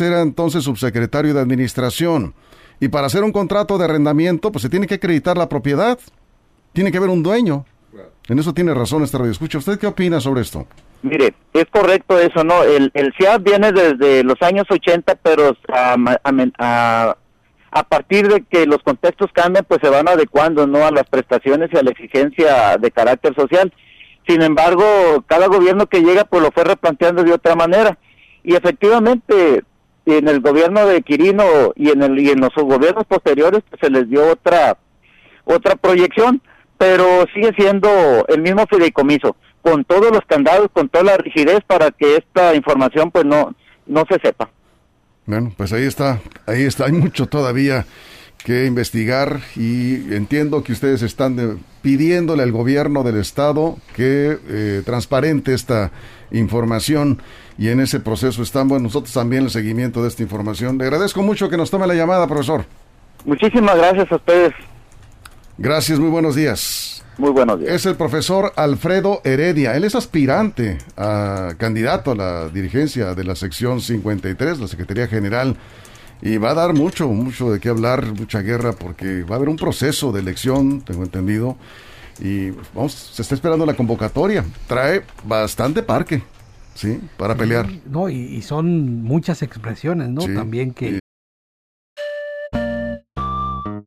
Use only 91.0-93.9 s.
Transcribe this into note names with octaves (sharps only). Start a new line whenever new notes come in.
D5
B1 A#3 D5
C2 D6
G#2